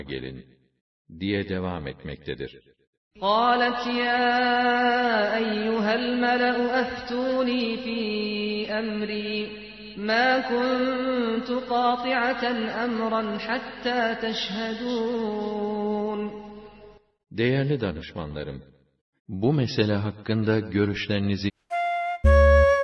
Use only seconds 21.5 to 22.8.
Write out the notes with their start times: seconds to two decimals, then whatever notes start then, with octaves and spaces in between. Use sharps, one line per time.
21.71 F5
22.24 D2 C#5